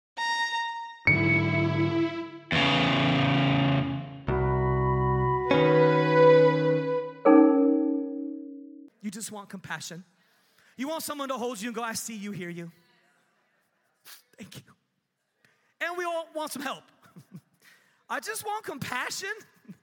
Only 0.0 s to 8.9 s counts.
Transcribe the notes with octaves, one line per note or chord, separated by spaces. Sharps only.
A#5
G#2 D3 F#3 E4 C#7
E2 C#3
C2 F#4 B5
D#3 C#4 B4
C#4 D#4 G#4 A#4 C#5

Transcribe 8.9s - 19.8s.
You just want compassion. You want someone to hold you and go, I see you, hear you. Thank you. And we all want some help. I just want compassion